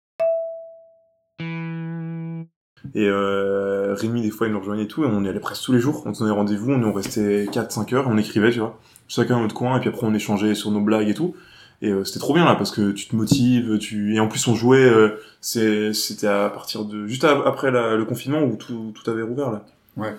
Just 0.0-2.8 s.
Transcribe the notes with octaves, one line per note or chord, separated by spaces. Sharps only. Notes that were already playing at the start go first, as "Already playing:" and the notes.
E5
E3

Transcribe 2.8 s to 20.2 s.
et euh, Rémi des fois il nous rejoignait et tout, et on y allait presque tous les jours, on tenait rendez-vous, on, on restait 4-5 heures, on écrivait, tu vois, chacun dans notre coin, et puis après on échangeait sur nos blagues et tout, et euh, c'était trop bien là, parce que tu te motives, tu et en plus on jouait, euh, c'était à partir de juste à- après la- le confinement où tout tout avait rouvert là. Ouais.